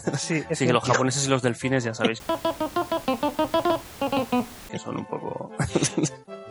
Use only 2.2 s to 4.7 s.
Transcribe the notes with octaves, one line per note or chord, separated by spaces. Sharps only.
E4
E4
D#4
F4
E4
C4
D4
D#4
E4
F4
E4
C#4
C#4
C4
B3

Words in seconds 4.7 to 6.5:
que son un poco...